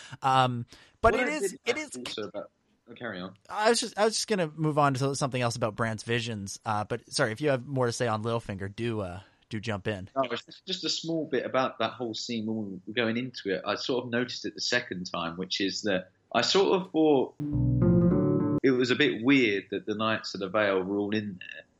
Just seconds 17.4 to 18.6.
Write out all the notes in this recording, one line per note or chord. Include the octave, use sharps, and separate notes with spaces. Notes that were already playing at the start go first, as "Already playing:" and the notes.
Already playing: D3
B1
A2 F3
F3
A2 D3 F#3
D3 F#3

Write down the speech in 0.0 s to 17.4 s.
Um, but it is it is about carry on. I was just I was just gonna move on to something else about Bran's visions. Uh, but sorry, if you have more to say on Littlefinger, do uh, do jump in. No, just a small bit about that whole scene when we were going into it. I sort of noticed it the second time, which is that I sort of thought